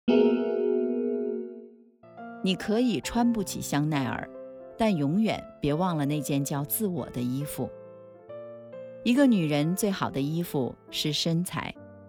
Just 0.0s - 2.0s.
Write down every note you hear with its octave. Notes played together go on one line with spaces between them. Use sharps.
A#3 B3 F#4 G#4 A#4 E5